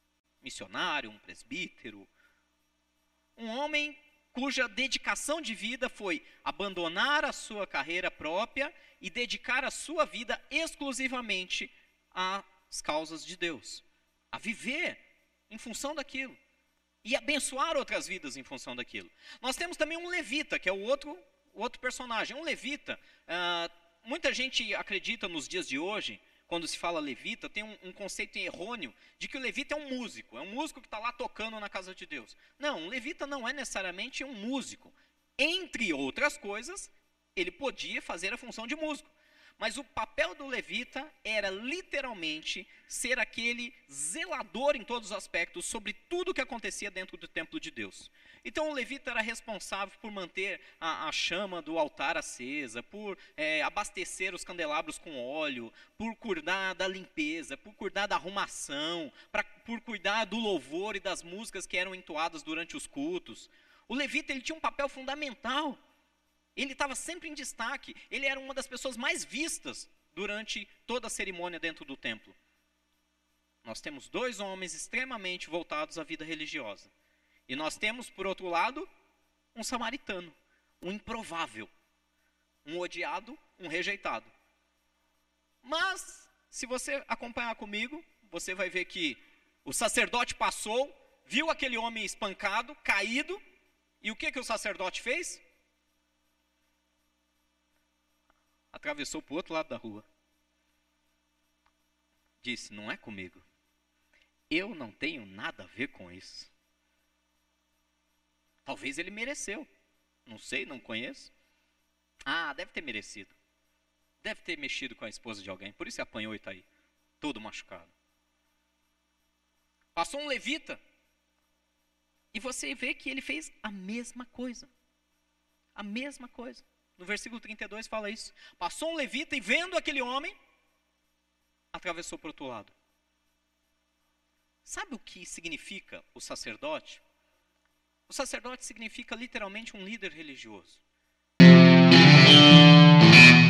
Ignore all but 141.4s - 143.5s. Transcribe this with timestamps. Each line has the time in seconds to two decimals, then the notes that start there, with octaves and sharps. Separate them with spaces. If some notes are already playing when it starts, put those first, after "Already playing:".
Already playing: C3 F3
141.91 E3
142.03 D3
142.16 C3
142.27 D3
142.51 E3
143.01 A2
143.12 B2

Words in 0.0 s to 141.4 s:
missionário, um presbítero, um homem cuja dedicação de vida foi abandonar a sua carreira própria e dedicar a sua vida exclusivamente às causas de Deus, a viver em função daquilo e abençoar outras vidas em função daquilo. Nós temos também um levita, que é o outro, o outro personagem. Um levita, uh, muita gente acredita nos dias de hoje quando se fala levita, tem um, um, conceito errôneo de que o levita é um músico, é um músico que está lá tocando na casa de Deus. Não, um levita não é necessariamente um músico. Entre outras coisas, ele podia fazer a função de músico. Mas o papel do levita era literalmente ser aquele zelador em todos os aspectos sobre tudo o que acontecia dentro do templo de Deus. Então o levita era responsável por manter a, a chama do altar acesa, por é, abastecer os candelabros com óleo, por cuidar da limpeza, por cuidar da arrumação, pra, por cuidar do louvor e das músicas que eram entoadas durante os cultos. O levita ele tinha um papel fundamental. Ele estava sempre em destaque. Ele era uma das pessoas mais vistas durante toda a cerimônia dentro do templo. Nós temos dois homens extremamente voltados à vida religiosa. E nós temos, por outro lado, um samaritano, um improvável, um odiado, um rejeitado. Mas, se você acompanhar comigo, você vai ver que o sacerdote passou, viu aquele homem espancado, caído, e o que, que o sacerdote fez? Atravessou para o outro lado da rua. Disse: Não é comigo. Eu não tenho nada a ver com isso. Talvez ele mereceu. Não sei, não conheço. Ah, deve ter merecido. Deve ter mexido com a esposa de alguém. Por isso apanhou e está aí. Todo machucado. Passou um levita. E você vê que ele fez a mesma coisa. A mesma coisa. No versículo 32 fala isso. Passou um levita e vendo aquele homem, atravessou para o outro lado. Sabe o que significa o sacerdote? O sacerdote significa literalmente um líder religioso.